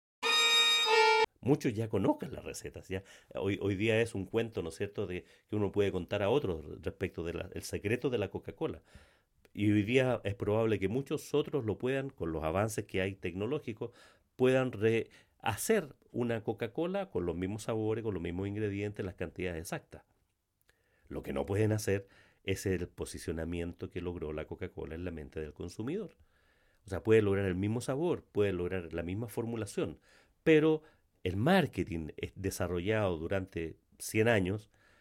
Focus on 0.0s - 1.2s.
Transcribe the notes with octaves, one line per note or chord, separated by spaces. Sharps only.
A#4 D#6
A4 A#4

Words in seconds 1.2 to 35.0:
Muchos ya conozcan las recetas, ya hoy, hoy día es un cuento, ¿no es cierto?, de que uno puede contar a otros respecto del secreto de la Coca-Cola. Y hoy día es probable que muchos otros lo puedan, con los avances que hay tecnológicos, puedan rehacer una Coca-Cola con los mismos sabores, con los mismos ingredientes, las cantidades exactas. Lo que no pueden hacer es el posicionamiento que logró la Coca-Cola en la mente del consumidor. O sea, puede lograr el mismo sabor, puede lograr la misma formulación, pero el marketing desarrollado durante 100 años